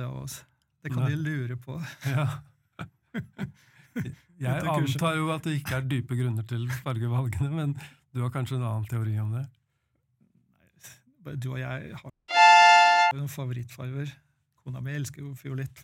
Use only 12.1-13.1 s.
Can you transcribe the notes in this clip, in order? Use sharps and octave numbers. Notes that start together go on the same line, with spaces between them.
F5 A5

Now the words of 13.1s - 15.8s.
jo noen favorittfarger. Kona mi elsker jo fiolett,